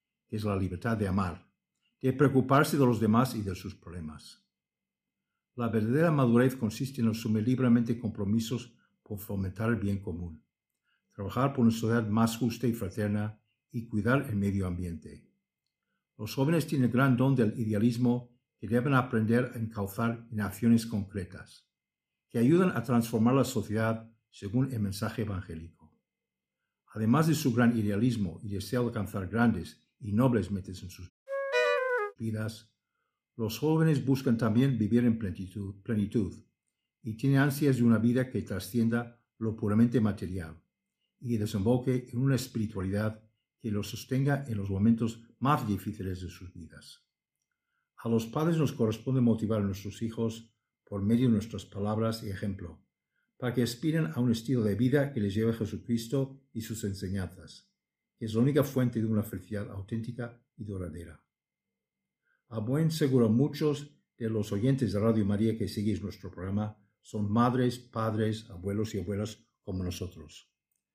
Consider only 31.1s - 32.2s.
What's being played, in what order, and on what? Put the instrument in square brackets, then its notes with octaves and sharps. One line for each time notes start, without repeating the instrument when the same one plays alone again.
[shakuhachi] C#5
[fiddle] B4 [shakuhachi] D#5
[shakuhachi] D5
C5
B4
G#4